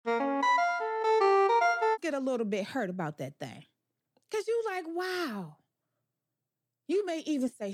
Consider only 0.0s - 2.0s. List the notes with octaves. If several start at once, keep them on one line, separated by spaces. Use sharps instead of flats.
A#3
C#4
B5
F5
A4
A4
G4
A#4
F5
A4